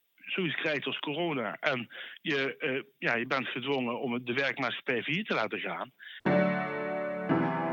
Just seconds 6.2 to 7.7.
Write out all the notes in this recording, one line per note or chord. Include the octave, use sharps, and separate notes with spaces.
D3 F#3 A3 D4
E2 C3 E3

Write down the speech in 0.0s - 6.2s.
zoiets krijgt als corona en je, uh, ja, je bent gedwongen om de werkmaatschappij failliet te laten gaan,